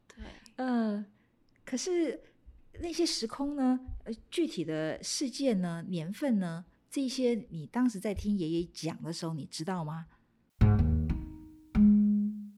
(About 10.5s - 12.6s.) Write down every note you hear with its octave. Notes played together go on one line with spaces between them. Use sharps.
G#2
D#2
D#4
G#3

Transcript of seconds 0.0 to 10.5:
对，呃，可是那些时空呢？呃，具体的事件呢？年份呢？这些你当时在听爷爷讲的时候，你知道吗？